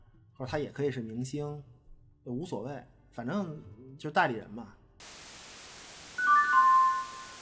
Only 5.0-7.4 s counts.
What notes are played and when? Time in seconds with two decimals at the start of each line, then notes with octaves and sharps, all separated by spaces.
6.18 F#6
6.27 D6
6.35 A6
6.44 F#6
6.53 C6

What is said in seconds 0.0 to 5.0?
或者他也可以是明星，无所谓，反正就是代理人嘛。